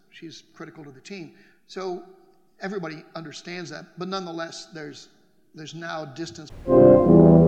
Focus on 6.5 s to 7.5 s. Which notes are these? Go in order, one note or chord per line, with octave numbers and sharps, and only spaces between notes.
G#1 G2 C3 G3 F4 C5
E2 G3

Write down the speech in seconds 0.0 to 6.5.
she's critical to the team. So everybody understands that, but nonetheless, there's there's now distance